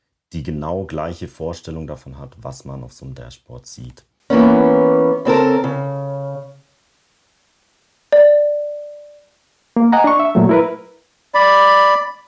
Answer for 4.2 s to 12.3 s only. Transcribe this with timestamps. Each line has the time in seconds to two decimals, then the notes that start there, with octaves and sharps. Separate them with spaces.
4.30 E3 A#3 B3 C#4
5.25 C#3 C4 A4 A#4
5.64 C#3
8.12 D5
9.76 A#3
9.92 D#5 F#5 G#5 A#5
10.04 D4 C#6
10.20 E5
10.35 A#2 F#3 A3
10.49 E4 A#4 B4
11.34 D5 B5